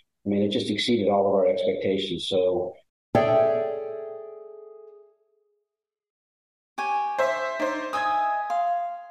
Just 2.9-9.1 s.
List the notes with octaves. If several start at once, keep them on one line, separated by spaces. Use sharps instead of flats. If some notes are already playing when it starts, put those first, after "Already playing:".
G#4 A4 C#5 D5 E5 G5
G4 C#5 G#5
C5 E5
D#4 C5 D5
D#5 E5 G#5 D#6 G#6
F5 C6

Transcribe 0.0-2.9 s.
I mean, it just exceeded all of our expectations. So